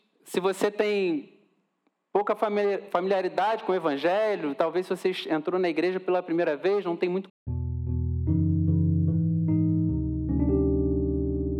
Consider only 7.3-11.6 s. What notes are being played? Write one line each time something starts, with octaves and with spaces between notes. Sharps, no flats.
E2 B2
E2 B2
F#2 C#3 E3 D#4
F#2 C#3 E3
G#2 E3
G#2 E3 D#4
D2 C3 F3
D2 C3 F3 C#4
D4
G4